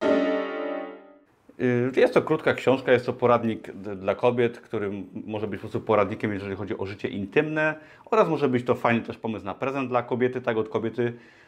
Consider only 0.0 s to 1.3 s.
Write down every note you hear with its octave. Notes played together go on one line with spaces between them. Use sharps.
G3 C#4 D4 F4 A4 D#5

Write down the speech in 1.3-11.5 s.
Y, jest to krótka książka, jest to poradnik dla kobiet, który może być po prostu poradnikiem, jeżeli chodzi o życie intymne oraz może być to fajny też pomysł na prezent dla kobiety, tak od kobiety.